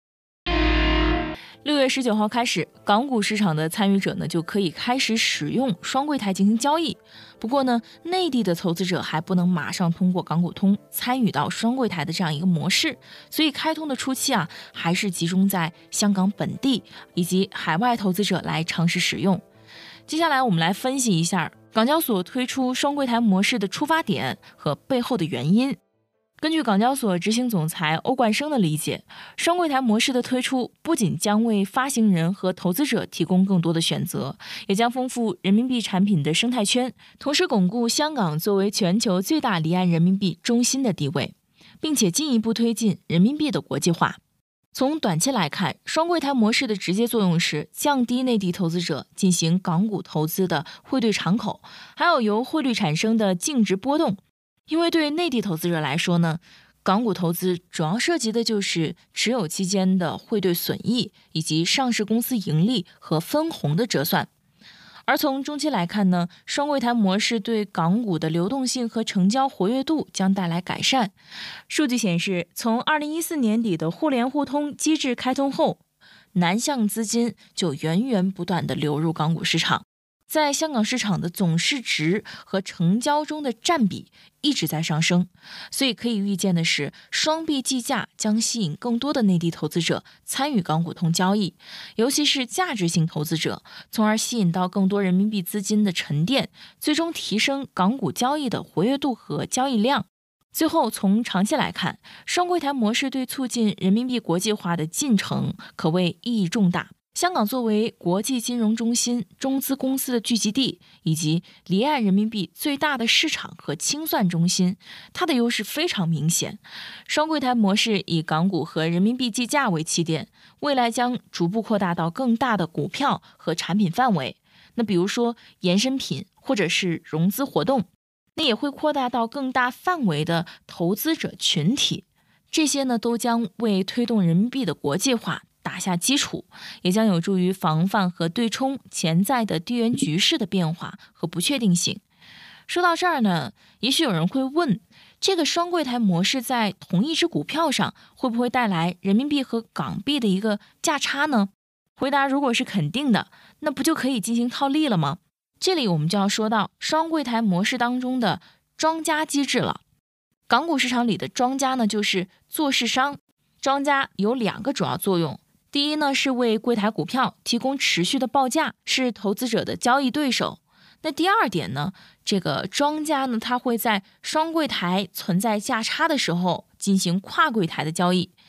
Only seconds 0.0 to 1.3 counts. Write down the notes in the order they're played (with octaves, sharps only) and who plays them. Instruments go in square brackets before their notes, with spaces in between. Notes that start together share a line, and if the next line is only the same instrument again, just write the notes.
[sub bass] A1 [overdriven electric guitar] D#4 F4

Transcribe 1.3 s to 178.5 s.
六月十九号开始，港股市场的参与者呢就可以开始使用双柜台进行交易。不过呢，内地的投资者还不能马上通过港股通参与到双柜台的这样一个模式。所以开通的初期啊，还是集中在香港本地以及海外投资者来尝试使用。接下来我们来分析一下。港交所推出双柜台模式的出发点和背后的原因。根据港交所执行总裁欧冠生的理解，双柜台模式的推出不仅将为发行人和投资者提供更多的选择，也将丰富人民币产品的生态圈，同时巩固香港作为全球最大离岸人民币中心的地位，并且进一步推进人民币的国际化。从短期来看，双柜台模式的直接作用是降低内地投资者进行港股投资的汇兑敞口，还有由汇率产生的净值波动。因为对内地投资者来说呢，港股投资主要涉及的就是持有期间的汇兑损益，以及上市公司盈利和分红的折算。而从中期来看呢，双柜台模式对港股的流动性和成交活跃度将带来改善。数据显示，从二零一四年底的互联互通机制开通后，南向资金就源源不断的流入港股市场。在香港市场的总市值和成交中的占比一直在上升，所以可以预见的是，双币计价将吸引更多的内地投资者参与港股通交易，尤其是价值型投资者，从而吸引到更多人民币资金的沉淀，最终提升港股交易的活跃度和交易量。最后，从长期来看，双柜台模式对促进人民币国际化的进程可谓意义重大。香港作为国际金融中心、中资公司的聚集地，以及离岸人民币最大的市场和清算中心，它的优势非常明显。双柜台模式以港股和人民币计价为起点，未来将逐步扩大到更大的股票和产品范围。那比如说衍生品或者是融资活动，那也会扩大到更大范围的投资者群体。这些呢，都将为推动人民币的国际化。打下基础，也将有助于防范和对冲潜在的地缘局势的变化和不确定性。说到这儿呢，也许有人会问：这个双柜台模式在同一只股票上会不会带来人民币和港币的一个价差呢？回答如果是肯定的，那不就可以进行套利了吗？这里我们就要说到双柜台模式当中的庄家机制了。港股市场里的庄家呢，就是做市商。庄家有两个主要作用。第一呢，是为柜台股票提供持续的报价，是投资者的交易对手。那第二点呢，这个庄家呢，他会在双柜台存在价差的时候进行跨柜台的交易。